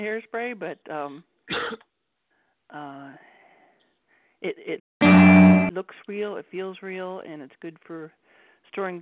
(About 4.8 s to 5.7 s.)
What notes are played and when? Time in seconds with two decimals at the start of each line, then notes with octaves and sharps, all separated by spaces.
5.02 F#2 D4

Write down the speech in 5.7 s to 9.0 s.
looks real, it feels real, and it's good for storing